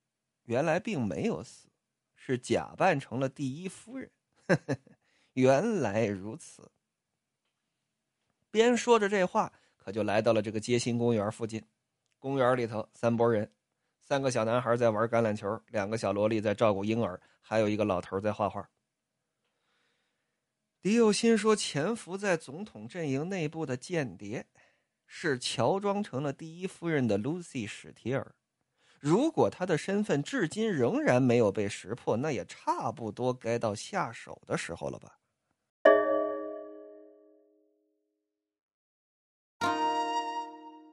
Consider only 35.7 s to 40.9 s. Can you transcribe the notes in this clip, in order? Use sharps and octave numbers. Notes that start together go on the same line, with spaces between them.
D#4 G#4 C#5 D#5 E5
D#4 F4 A#4 A#5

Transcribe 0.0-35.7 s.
原来并没有死，是假扮成了第一夫人。原来如此。边说着这话，可就来到了这个街心公园附近。公园里头，三拨人：三个小男孩在玩橄榄球，两个小萝莉在照顾婴儿，还有一个老头在画画。迪奥心说：“潜伏在总统阵营内部的间谍，是乔装成了第一夫人的 Lucy ·史提尔。如果他的身份至今仍然没有被识破，那也差不多该到下手的时候了吧？”